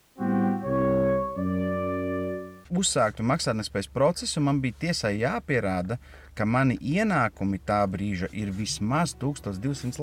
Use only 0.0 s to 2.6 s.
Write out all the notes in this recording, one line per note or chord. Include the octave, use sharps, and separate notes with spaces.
A2 G3 B3 C4 F#4 G4
C2 C#5
F#2 D5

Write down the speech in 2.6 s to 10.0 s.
uzsāktu maksātnespējas procesu, man bija tiesai jāpierāda, ka mani ienākumi tā brīža ir vismaz 1200